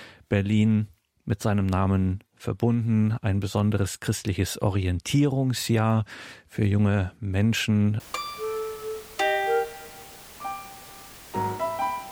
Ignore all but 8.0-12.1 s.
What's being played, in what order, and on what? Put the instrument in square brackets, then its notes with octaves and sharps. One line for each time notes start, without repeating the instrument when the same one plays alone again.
[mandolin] D6
[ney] A4
[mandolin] G4 [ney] D#5
[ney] A#4
[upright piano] G5 D6
G#1 F#3 A#5
E5 B5
G5 B5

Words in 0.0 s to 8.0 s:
Berlin mit seinem Namen verbunden, ein besonderes christliches Orientierungsjahr für junge Menschen.